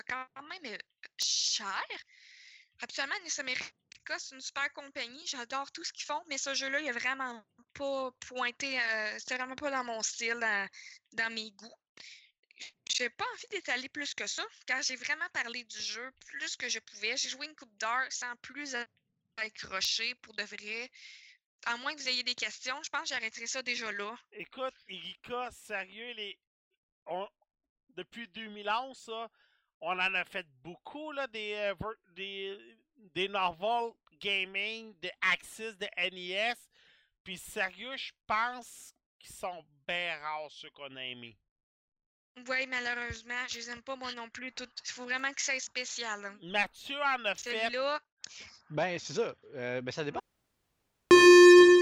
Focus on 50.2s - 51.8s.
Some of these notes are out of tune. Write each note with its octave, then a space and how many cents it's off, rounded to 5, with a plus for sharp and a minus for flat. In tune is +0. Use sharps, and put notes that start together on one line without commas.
F4 +25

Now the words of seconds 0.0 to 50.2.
quand même euh, cher. Absolument, NES America, c'est une super compagnie. J'adore tout ce qu'ils font, mais ce jeu-là, il a vraiment pas pointé. euh, C'était vraiment pas dans mon style, dans mes goûts. J'ai pas envie d'étaler plus que ça, car j'ai vraiment parlé du jeu plus que je pouvais. J'ai joué une coupe d'heure sans plus accrocher pour de vrai. À moins que vous ayez des questions, je pense que j'arrêterai ça déjà là. Écoute, Erika, sérieux, les... on- depuis 2011, ça, on en a fait beaucoup, là, des, euh, des, des novels gaming, de Axis, de NES. Puis sérieux, je pense qu'ils sont bien rares, ceux qu'on a aimés. Oui, malheureusement, je les aime pas moi non plus. Il faut vraiment que ça soit spécial. hein. Mathieu en a fait. Celui-là, Ben, c'est ça. Euh, ben, ça dépend